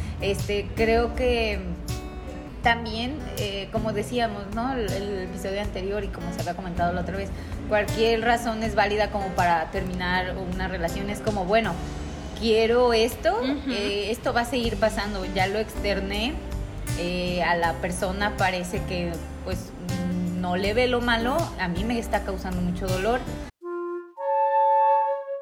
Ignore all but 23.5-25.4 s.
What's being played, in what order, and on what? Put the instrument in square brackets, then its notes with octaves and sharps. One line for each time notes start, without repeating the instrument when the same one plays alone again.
[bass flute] F4
[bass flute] C#5 [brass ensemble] A5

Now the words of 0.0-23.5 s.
Este, creo que también, eh, como decíamos, ¿no? El, el episodio anterior y como se había comentado la otra vez, cualquier razón es válida como para terminar una relación. Es como, bueno, quiero esto, eh, esto va a seguir pasando, ya lo externé, eh, a la persona parece que pues no le ve lo malo, a mí me está causando mucho dolor,